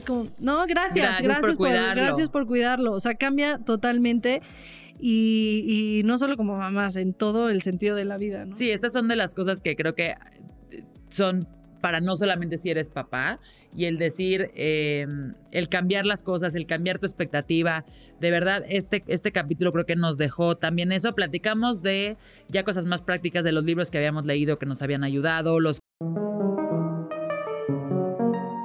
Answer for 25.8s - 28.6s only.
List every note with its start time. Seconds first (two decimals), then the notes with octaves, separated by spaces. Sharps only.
26.01 E3
26.16 G#3
26.40 G3
26.58 D#4
26.71 E3
27.11 D#5
27.30 D5
27.47 A4
27.69 C#3
27.91 F#3
28.19 A#3
28.34 A#5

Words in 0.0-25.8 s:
Es como, no, gracias, Gracias gracias, por gracias por cuidarlo. O sea, cambia totalmente y, y no solo como mamás, en todo el sentido de la vida, ¿no? Sí, estas son de las cosas que creo que eh, son para no solamente si eres papá y el decir, eh, el cambiar las cosas, el cambiar tu expectativa. De verdad, este, este capítulo creo que nos dejó también eso. Platicamos de ya cosas más prácticas de los libros que habíamos leído que nos habían ayudado, los